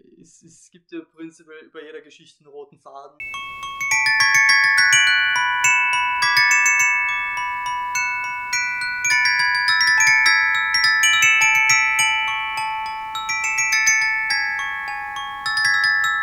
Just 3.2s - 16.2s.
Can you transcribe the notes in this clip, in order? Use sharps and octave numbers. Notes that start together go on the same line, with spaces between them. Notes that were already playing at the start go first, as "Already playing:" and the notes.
Already playing: C#7 E7
C#6
C#6
C#7
A5 B6 D7
A6
C#6 G#6 B6
A6 C#7
C#6 G#6 B6
A6
F#6 G#6 B6
D7 F#7
F#6
B5
B5 C#7 E7
B5
D6 G#6 B6
A6 C#7
D6 C#7 E7
C#7 E7
B5 C#7 E7
D6
B5
B5
F#6 C#7 E7
B5
F#6 B6 D7
F#6
D7
B5 A6 C#7
G#6 B6
B5 G#6
G#6
E6 A6
B6
A6
A5 D7
A6 C#7
E6 G#6 B6
E6
B6
E6 A6
D7 F#7
E6
C#7 E7
A5 D7
C#7
E6 B6 D7
A5 D7 F#7
C#6
A5
A5
E6
B6 D7
A5 C#7 E7
B6 D7
E6 A6 C#7
A6 C#7
A5 A6
G#5 G#6 B6
C#6
G#5
C#6
E6 A6
A6
G#6 B6
E6
A6
E6